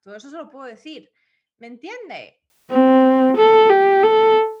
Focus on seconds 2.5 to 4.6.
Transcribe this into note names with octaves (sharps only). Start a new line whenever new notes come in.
C4
A4
G4
A4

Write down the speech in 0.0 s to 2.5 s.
Todo eso se lo puedo decir. ¿Me entiende?